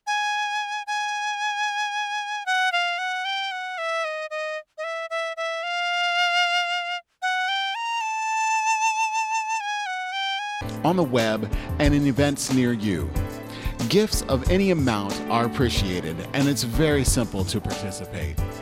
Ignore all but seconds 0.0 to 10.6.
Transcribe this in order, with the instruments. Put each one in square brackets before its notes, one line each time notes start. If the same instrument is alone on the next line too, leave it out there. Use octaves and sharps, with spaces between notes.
[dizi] G#5
G#5
F#5
F5
F#5
G5
F#5
E5
D#5
D#5
D#5
E5
E5
E5
F5
F#5
G5
A#5
A5
G#5
F#5
G5
G#5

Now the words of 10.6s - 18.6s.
on the web, and in events near you. Gifts of any amount are appreciated, and it's very simple to participate.